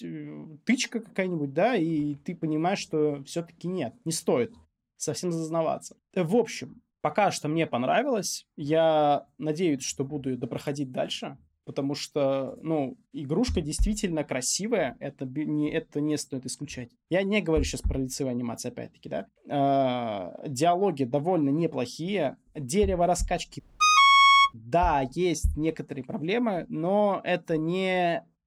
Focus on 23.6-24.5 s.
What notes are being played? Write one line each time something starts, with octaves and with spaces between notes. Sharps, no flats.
D#6
C#6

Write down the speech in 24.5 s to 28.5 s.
да, есть некоторые проблемы, но это не